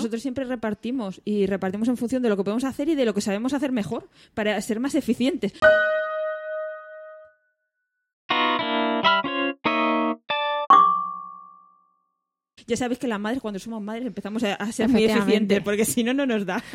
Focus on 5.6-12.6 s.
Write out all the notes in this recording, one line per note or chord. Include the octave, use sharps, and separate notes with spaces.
D#5 F#6
B3 D#4 F4 F#4
A#3 D4 E4
G3 E5 B5 F6
C#4 F4 C5 C#5
A#3 D#4 C#5 D#5 E5
D5 A5
C#6 D6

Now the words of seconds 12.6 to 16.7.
Ya sabéis que las madres, cuando somos madres, empezamos a, a ser muy eficientes porque si no, no nos da.